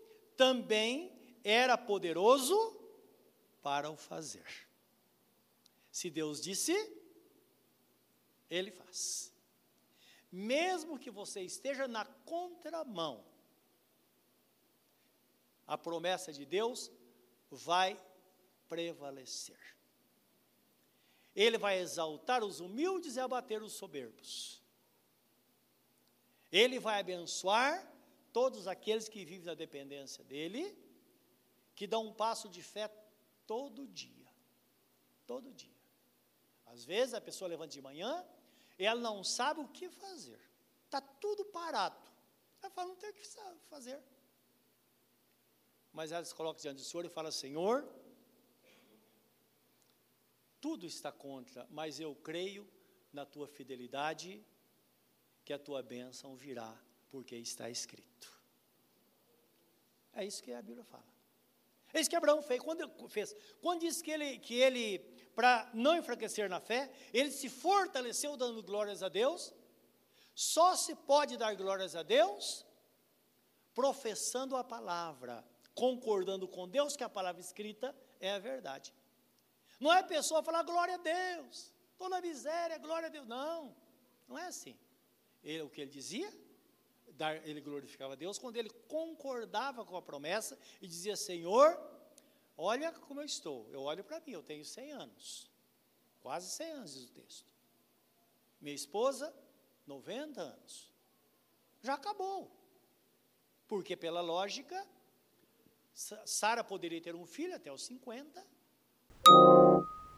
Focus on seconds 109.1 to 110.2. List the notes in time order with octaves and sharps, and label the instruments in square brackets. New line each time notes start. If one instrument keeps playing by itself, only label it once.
[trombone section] D#3 F#3 C4 F4 C5 [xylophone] D#6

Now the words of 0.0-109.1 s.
também era poderoso para o fazer. Se Deus disse, ele faz. Mesmo que você esteja na contramão, a promessa de Deus vai prevalecer. Ele vai exaltar os humildes e abater os soberbos. Ele vai abençoar todos aqueles que vivem na dependência dele, que dão um passo de fé todo dia. Todo dia. Às vezes a pessoa levanta de manhã e ela não sabe o que fazer. Está tudo parado. Ela fala, não tem o que fazer. Mas ela se coloca diante do Senhor e fala, Senhor, tudo está contra, mas eu creio na tua fidelidade que a tua bênção virá, porque está escrito. É isso que a Bíblia fala. É isso que Abraão fez. Quando, fez. Quando disse que ele, que ele para não enfraquecer na fé, ele se fortaleceu dando glórias a Deus. Só se pode dar glórias a Deus professando a palavra, concordando com Deus que a palavra escrita é a verdade. Não é a pessoa falar glória a Deus, estou na miséria, glória a Deus. Não, não é assim. Ele, o que ele dizia? Dar, ele glorificava a Deus quando ele concordava com a promessa e dizia: Senhor, olha como eu estou. Eu olho para mim, eu tenho 100 anos, quase 100 anos, diz o texto. Minha esposa, 90 anos. Já acabou. Porque, pela lógica, Sara poderia ter um filho até os 50